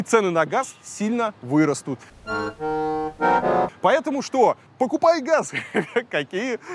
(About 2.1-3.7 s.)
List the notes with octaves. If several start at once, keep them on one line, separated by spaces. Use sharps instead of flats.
G#2 A3 F6
D#3
E3 F#3 B3 C4 D#4 A#4
B2 D3 F3 F#3 G#3 B3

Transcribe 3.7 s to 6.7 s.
Поэтому что? Покупай газ. какие,